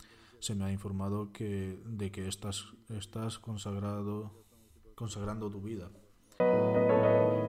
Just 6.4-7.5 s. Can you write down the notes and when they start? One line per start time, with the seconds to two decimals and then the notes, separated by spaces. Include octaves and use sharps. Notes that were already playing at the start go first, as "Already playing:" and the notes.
Already playing: F#3 B3 B4 D#5
6.53 A2
6.74 B3 B4 D#5
6.89 A4 C#5
6.97 A2
7.03 B4 D#5
7.19 D#3